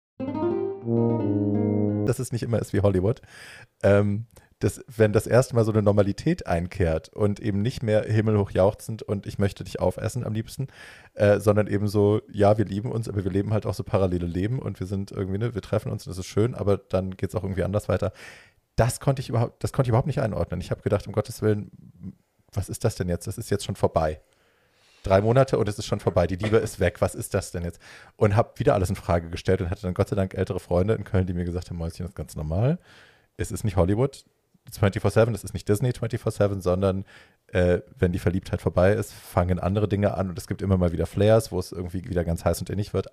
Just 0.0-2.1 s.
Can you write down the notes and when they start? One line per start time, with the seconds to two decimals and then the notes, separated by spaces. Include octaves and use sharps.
0.20 C4
0.27 D4
0.34 D#4
0.42 F4
0.51 G4
0.84 A#2
0.97 D#4
1.10 D#4
1.19 G#2 D4
1.54 A#3
1.88 G#3